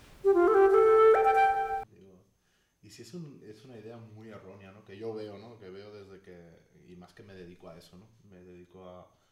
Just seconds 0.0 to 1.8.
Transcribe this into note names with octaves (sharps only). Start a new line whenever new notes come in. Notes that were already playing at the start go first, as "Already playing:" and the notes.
G4
F4
A4
G4
G4
A4
G5
G5
G5